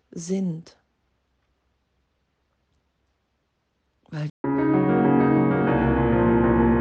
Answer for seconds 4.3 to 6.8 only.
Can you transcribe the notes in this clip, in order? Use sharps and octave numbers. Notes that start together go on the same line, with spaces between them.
C#3
D#4
F#3
A#3
C#3
D#4
F#3
A#3
C2
C2
A#2
F3
C2
C2
A#2